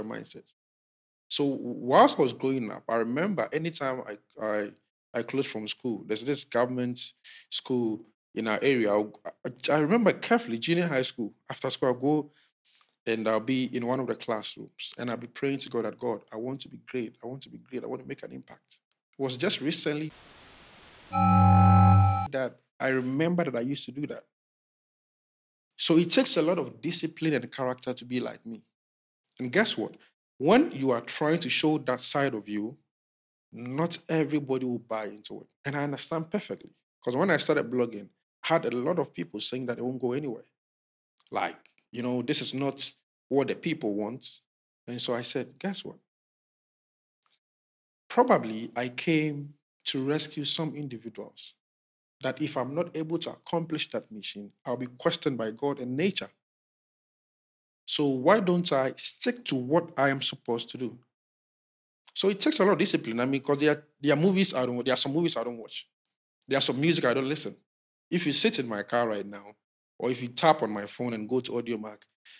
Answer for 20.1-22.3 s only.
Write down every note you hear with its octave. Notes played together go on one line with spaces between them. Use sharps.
G2 F#3 G5 G#5 E6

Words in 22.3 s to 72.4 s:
that I remember that I used to do that. So it takes a lot of discipline and character to be like me. And guess what? When you are trying to show that side of you, not everybody will buy into it. And I understand perfectly. Because when I started blogging, I had a lot of people saying that it won't go anywhere. Like, you know, this is not what the people want. And so I said, guess what? Probably I came to rescue some individuals that if I'm not able to accomplish that mission, I'll be questioned by God and nature. So why don't I stick to what I am supposed to do? So it takes a lot of discipline. I mean, because there, are, there are movies I don't. There are some movies I don't watch. There are some music I don't listen. If you sit in my car right now, or if you tap on my phone and go to Audiomack,